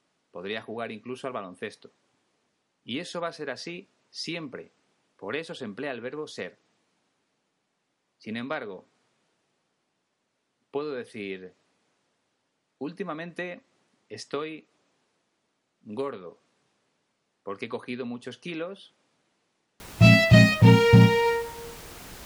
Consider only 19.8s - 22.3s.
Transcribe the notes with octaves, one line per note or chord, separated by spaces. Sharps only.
A#2 F3 G#3 C4 E5
A#2 F3 G#3 C4 D#5
A#2 F3 G#3 C4 A#4
A#2 F3 G#3 C4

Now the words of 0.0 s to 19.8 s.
Podría jugar incluso al baloncesto. Y eso va a ser así siempre. Por eso se emplea el verbo ser. Sin embargo, puedo decir, últimamente estoy gordo, porque he cogido muchos kilos